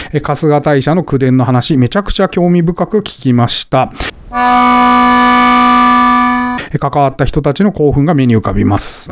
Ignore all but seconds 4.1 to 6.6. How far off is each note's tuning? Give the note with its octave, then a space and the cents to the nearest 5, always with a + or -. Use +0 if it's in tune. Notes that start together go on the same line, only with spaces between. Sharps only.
B3 +0 D5 +0